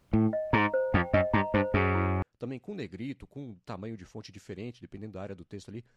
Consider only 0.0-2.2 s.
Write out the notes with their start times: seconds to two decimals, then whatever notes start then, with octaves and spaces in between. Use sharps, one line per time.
0.13 A2 G5
0.33 D#5
0.53 G#2 A#5
0.74 C5
0.94 F2 G5
1.13 F#2 D#5
1.33 G2 A#5
1.54 G2 C5
1.74 F#2 G#4
1.95 E4